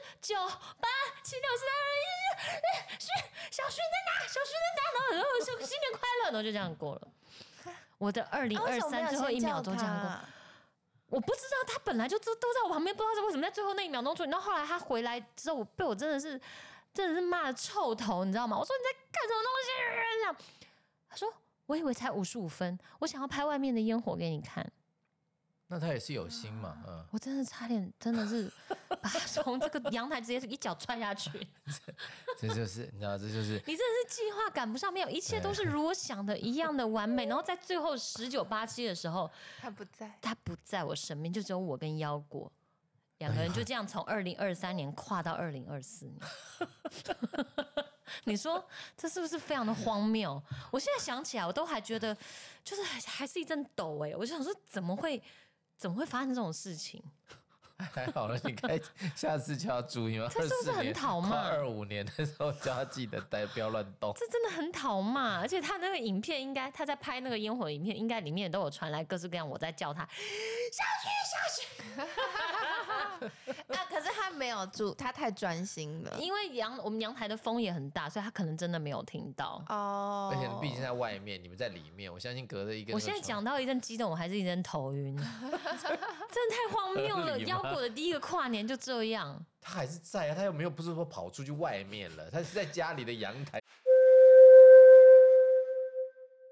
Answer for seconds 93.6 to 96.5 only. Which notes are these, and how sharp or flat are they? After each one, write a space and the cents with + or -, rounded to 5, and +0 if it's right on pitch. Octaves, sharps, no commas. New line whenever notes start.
C5 -15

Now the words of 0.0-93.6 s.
九八七六四三二一，是小徐在哪？小徐在哪？然后然后就新年快乐，然后就这样过了。我的二零二三最后一秒钟这样过，我不知道他本来就都都在我旁边，不知道是为什么在最后那一秒钟出现。然后后来他回来之后，我被我真的是真的是骂的臭头，你知道吗？我说你在干什么东西？这样，他说我以为才五十五分，我想要拍外面的烟火给你看。那他也是有心嘛，嗯，我真的差点真的是把他从这个阳台直接一脚踹下去。这就是你知道，这就是你真的是计划赶不上，没有一切都是如我想的一样的完美。然后在最后十九八七的时候，他不在，他不在我身边，就只有我跟腰果两个人，就这样从二零二三年跨到二零二四年。你说这是不是非常的荒谬？我现在想起来，我都还觉得就是还还是一阵抖哎、我就想说怎么会怎么会发生这种事情？还好了，你该下次就要注意了。这是不是很讨骂二五年的时候就要记得带，不要乱动。这真的很讨骂，而且他那个影片应该他在拍那个烟火影片，应该里面都有传来各式各样我在叫他下去下去，他没有住，他太专心了。因为阳我们阳台的风也很大，所以他可能真的没有听到。哦，而且毕竟在外面，你们在里面，我相信隔着一个。我现在讲，到一阵激动，我还是一阵头晕， 真的太荒谬了。腰果的第一个跨年就这样，他还是在啊，他又没有不是说跑出去外面了，他是在家里的阳台。